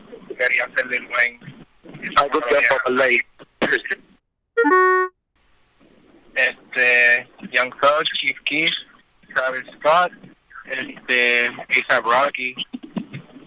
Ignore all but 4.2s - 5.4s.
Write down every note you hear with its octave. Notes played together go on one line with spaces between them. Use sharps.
A#4
D4
F#4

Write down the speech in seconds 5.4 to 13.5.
este Young Thug, Chief Keef, Travis Scott, este A$AP Rocky